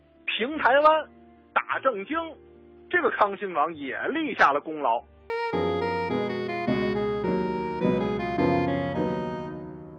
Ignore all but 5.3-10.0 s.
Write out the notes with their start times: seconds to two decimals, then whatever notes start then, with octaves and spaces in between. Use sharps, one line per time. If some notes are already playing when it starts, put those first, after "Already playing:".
Already playing: A#4
5.53 F#2 F3 B3 G#4
5.81 A#4
6.10 B2 G#3 B3 G#4
6.29 F#4
6.48 F4
6.67 C#2 B2 G#3 F#4
6.95 G#4
7.24 D#2 D#3 F#3 A#4
7.81 C#2 B2 F#3 B4
8.00 G#4
8.19 F4
8.38 F#2 C#3 F3 B3 F4
8.67 C#4
8.95 D#2 D#3 F#3 B3 D#4